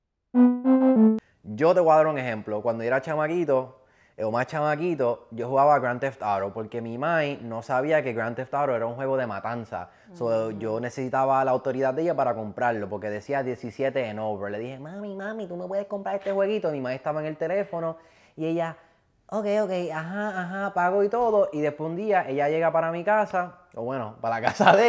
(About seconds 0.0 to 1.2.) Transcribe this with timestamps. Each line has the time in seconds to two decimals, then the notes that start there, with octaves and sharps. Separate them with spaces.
0.34 B3
0.64 C4
0.80 C4
0.96 A3